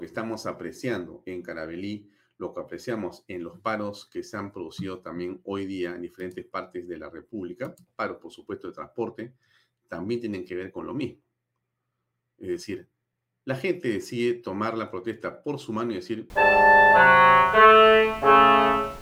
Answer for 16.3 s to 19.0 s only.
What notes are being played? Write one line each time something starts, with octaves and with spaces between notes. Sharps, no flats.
G#2 G3 A5
C3 F#3
A3
C#3 A3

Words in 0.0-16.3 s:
estamos apreciando en Carabelí, lo que apreciamos en los paros que se han producido también hoy día en diferentes partes de la República, paros por supuesto de transporte, también tienen que ver con lo mismo. Es decir, la gente decide tomar la protesta por su mano y decir,